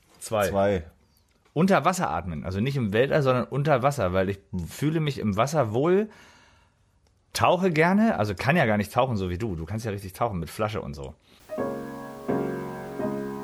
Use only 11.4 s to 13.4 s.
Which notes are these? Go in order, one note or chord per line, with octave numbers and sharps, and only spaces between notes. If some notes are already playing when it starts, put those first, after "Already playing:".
D#5
C#2 C#3 A#3 C#5
C#2 C#3 F#3 A#3 C#4
C#2 C#3 G#3 D#5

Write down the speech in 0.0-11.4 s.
Zwei. zwei. Unter Wasser atmen. Also nicht im Weltall, sondern unter Wasser, weil ich fühle mich im Wasser wohl, tauche gerne, also kann ja gar nicht tauchen, so wie du. Du kannst ja richtig tauchen mit Flasche und so.